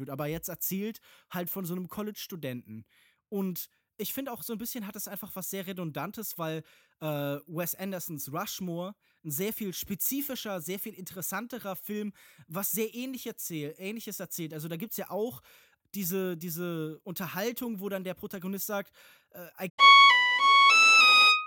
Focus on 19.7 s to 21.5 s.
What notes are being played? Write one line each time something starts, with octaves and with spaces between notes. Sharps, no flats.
C#6
B5
C#6
E6
D#6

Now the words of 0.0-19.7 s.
wird, aber jetzt erzählt halt von so einem College-Studenten. Und ich finde auch so ein bisschen hat es einfach was sehr Redundantes, weil äh, Wes Andersons Rushmore ein sehr viel spezifischer, sehr viel interessanterer Film, was sehr ähnlich erzähl ähnliches erzählt. Also da gibt es ja auch diese, diese Unterhaltung, wo dann der Protagonist sagt, uh, I